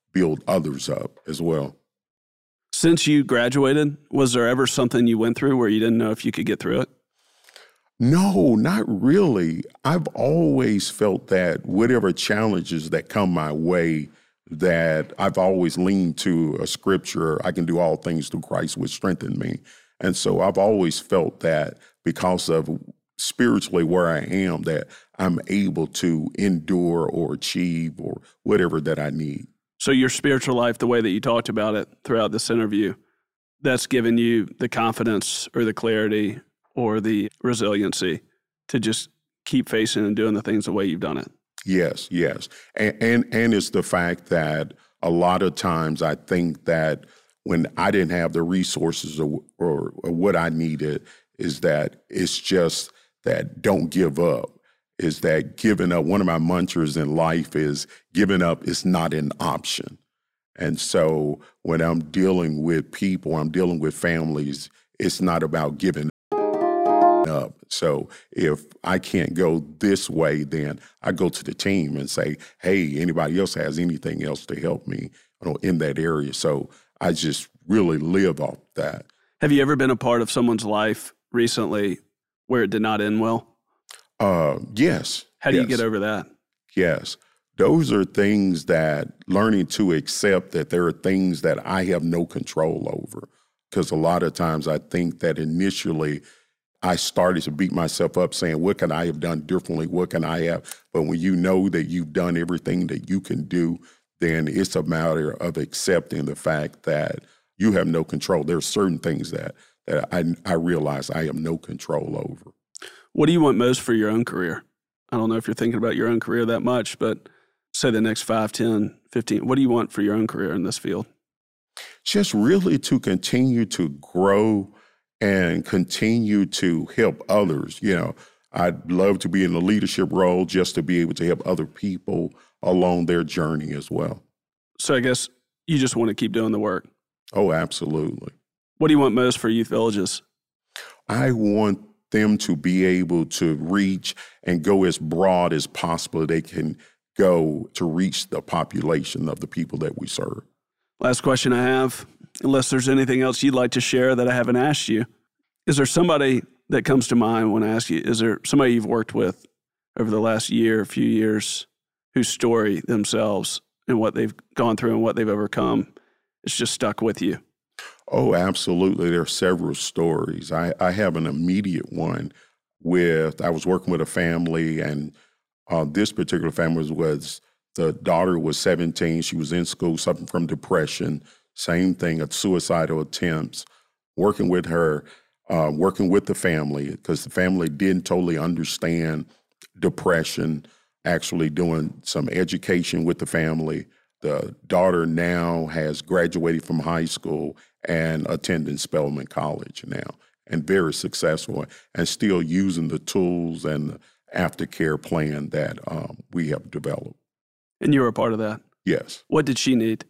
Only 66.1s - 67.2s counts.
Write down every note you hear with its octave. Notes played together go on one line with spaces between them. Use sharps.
G#4
G#3 D#4 G4
G4
F4
G#3 D#4 G#4
F4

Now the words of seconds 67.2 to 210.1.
up. So if I can't go this way, then I go to the team and say, hey, anybody else has anything else to help me in that area. So I just really live off that. Have you ever been a part of someone's life recently where it did not end well? Uh, yes. How do yes. you get over that? Yes. those are things that learning to accept that there are things that I have no control over. Because a lot of times I think that initially I started to beat myself up saying, What can I have done differently? What can I have? But when you know that you've done everything that you can do, then it's a matter of accepting the fact that you have no control. There are certain things that, that I, I realize I have no control over. What do you want most for your own career? I don't know if you're thinking about your own career that much, but say the next 5, 10, 15, what do you want for your own career in this field? Just really to continue to grow and continue to help others. You know, I'd love to be in a leadership role just to be able to help other people along their journey as well. So I guess you just want to keep doing the work. Oh, absolutely. What do you want most for youth villages? I want them to be able to reach and go as broad as possible they can go to reach the population of the people that we serve. Last question I have, unless there's anything else you'd like to share that I haven't asked you. Is there somebody that comes to mind when I ask you, is there somebody you've worked with over the last year, a few years, whose story themselves and what they've gone through and what they've overcome it's just stuck with you? Oh, absolutely. There are several stories. I, I have an immediate one with, I was working with a family, and uh, this particular family was, was the daughter was 17. She was in school, suffering from depression. Same thing, a suicidal attempts. Working with her, uh, working with the family, because the family didn't totally understand depression, actually doing some education with the family. The daughter now has graduated from high school and attending Spelman College now, and very successful, and still using the tools and the aftercare plan that um, we have developed. And you were a part of that? Yes. What did she need?